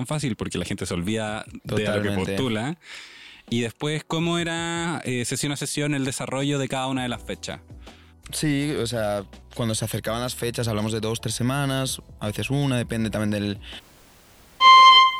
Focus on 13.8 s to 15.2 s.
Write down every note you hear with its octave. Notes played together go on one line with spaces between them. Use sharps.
C6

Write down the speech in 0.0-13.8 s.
fácil porque la gente se olvida de lo que postula. Y después, ¿cómo era eh, sesión a sesión el desarrollo de cada una de las fechas? Sí, o sea, cuando se acercaban las fechas hablamos de dos, tres semanas, a veces una, depende también del